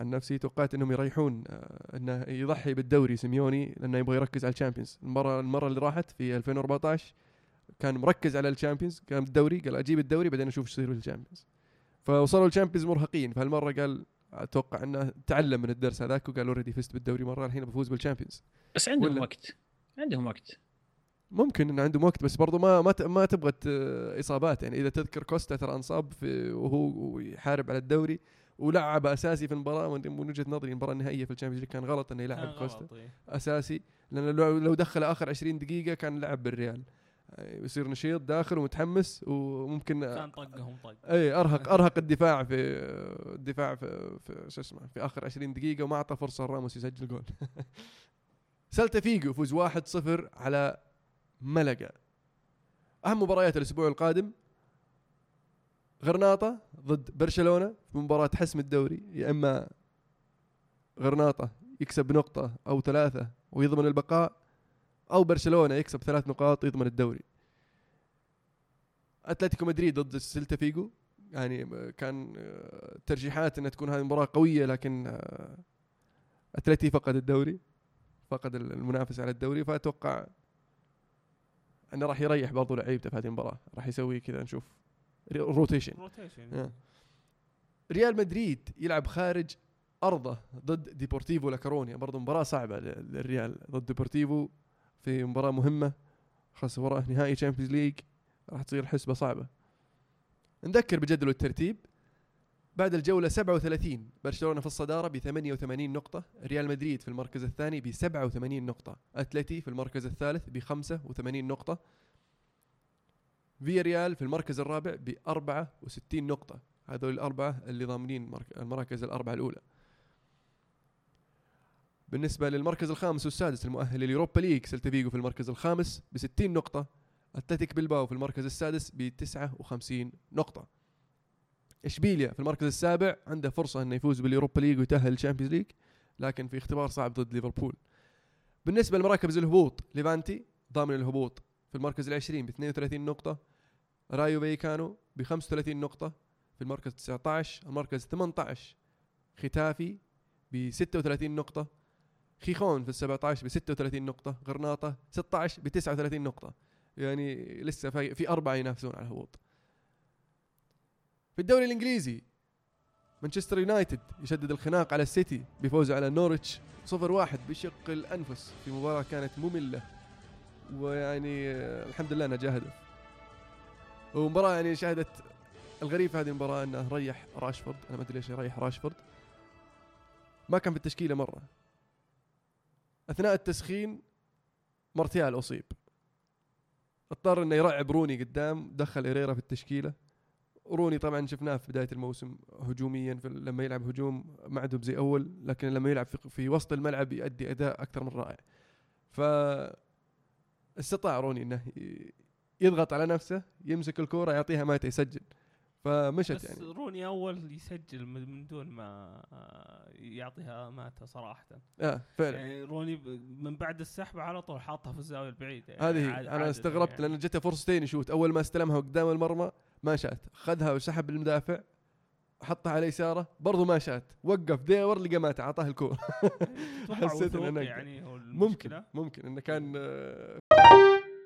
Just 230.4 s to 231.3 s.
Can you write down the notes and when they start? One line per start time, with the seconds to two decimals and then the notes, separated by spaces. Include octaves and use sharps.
230.51 D#5
230.58 G5
230.64 A#5
230.71 G4